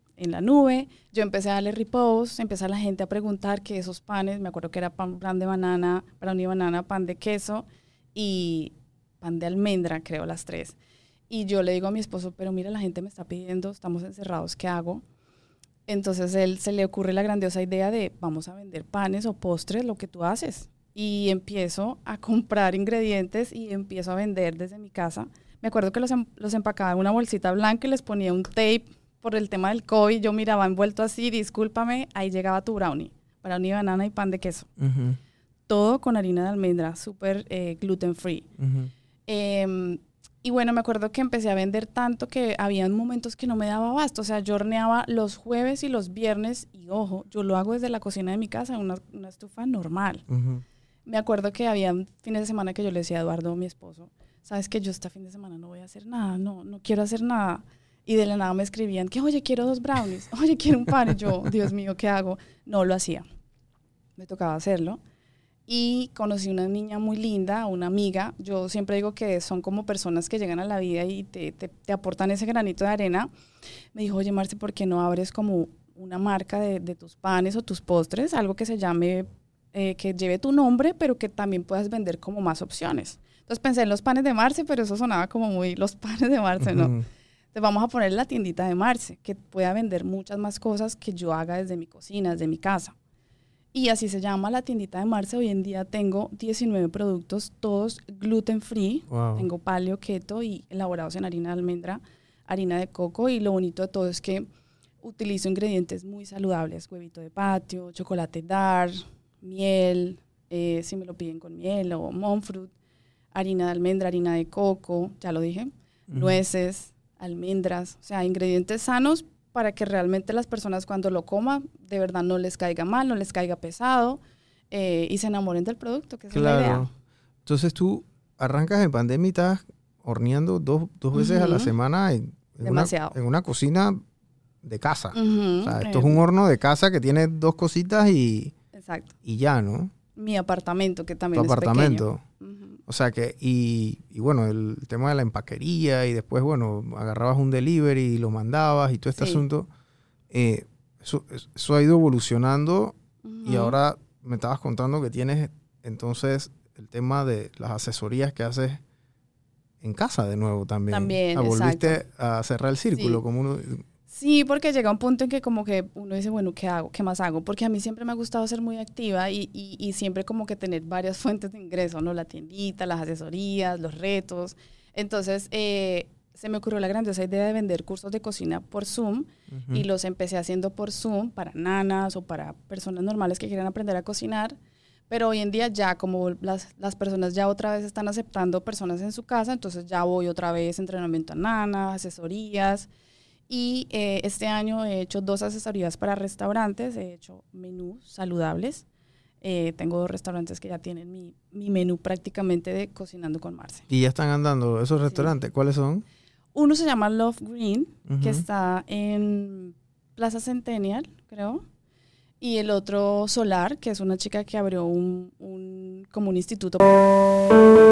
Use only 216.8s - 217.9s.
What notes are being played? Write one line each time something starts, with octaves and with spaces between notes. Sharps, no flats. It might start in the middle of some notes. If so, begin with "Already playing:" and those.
Already playing: G3
A3
A3